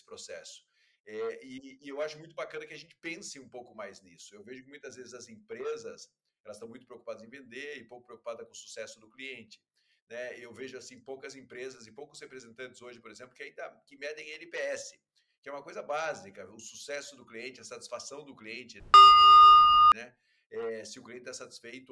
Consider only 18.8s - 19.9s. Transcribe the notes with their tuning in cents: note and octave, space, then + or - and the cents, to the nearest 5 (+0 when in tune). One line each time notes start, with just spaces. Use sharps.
D#6 -30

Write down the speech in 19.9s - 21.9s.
né? É, se o cliente está satisfeito